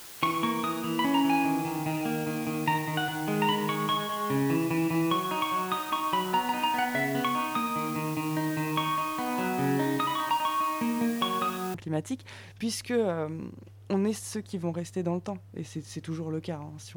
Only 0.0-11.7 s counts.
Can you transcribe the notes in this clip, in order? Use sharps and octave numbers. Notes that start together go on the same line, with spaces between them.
E3 C#6
A#3 C#6
E3 D#6
E3
B5
C#4
A#5
E3
G#5
D#3
D#3
D#3
A#3
D#3
D#3
D#3 A#5
D#3
F#5
D#3
G#3
A#5
D#3 B5
G#3 C#6
G#3 C#6
G#3
C#3
E3
E3
E3
F#3 C#6
D#4
C#6
F#3
D#4 D#6
D#4 C#6
F#3 B5
B3 A#5
A#5
D#4
A#5
B3 F#5
C#3 E5
B3
C#6
D#4
A#3 D#6
D#3
D#3
D#3
D#4
D#3
D#4 C#6
D#4
B3
F#3
C#3
D#4
D#4 D#6
B5
C#6
D#4
A#5
D#4
C#6
D#4
A#3
A#3
F#3 C#6
F#3 D#6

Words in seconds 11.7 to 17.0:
climatique, puisque euh, on est ceux qui vont rester dans le temps. Et c'est toujours le cas. Hein. Si